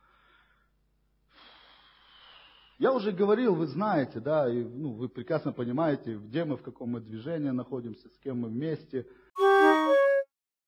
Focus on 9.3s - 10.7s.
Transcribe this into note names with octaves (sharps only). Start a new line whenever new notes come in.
G4 C#6
D#4
C#5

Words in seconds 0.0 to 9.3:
Я уже говорил, вы знаете, да, и ну, вы прекрасно понимаете, где мы, в каком мы движении находимся, с кем мы вместе,